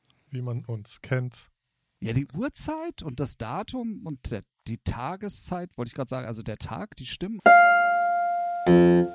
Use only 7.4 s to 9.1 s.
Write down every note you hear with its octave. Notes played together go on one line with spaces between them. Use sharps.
F5
F2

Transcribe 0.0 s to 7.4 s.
wie man uns kennt. Ja, die Uhrzeit und das Datum und der die Tageszeit, wollte ich gerade sagen, also der Tag, die stimmen